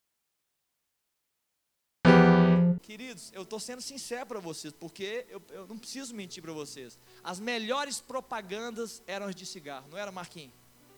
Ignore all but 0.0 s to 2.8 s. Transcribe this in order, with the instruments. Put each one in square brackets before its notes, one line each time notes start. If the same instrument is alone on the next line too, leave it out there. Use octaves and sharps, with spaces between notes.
[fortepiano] E2 B3 G4 [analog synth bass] F3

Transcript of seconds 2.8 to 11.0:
queridos, eu estou sendo sincero para vocês, porque eu, eu não preciso mentir para vocês. As melhores propagandas eram as de cigarro, não era, Marquinhos?